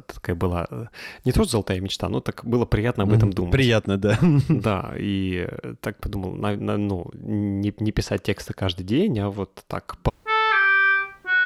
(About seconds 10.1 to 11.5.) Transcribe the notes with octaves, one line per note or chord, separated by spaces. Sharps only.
A4
G4
F#4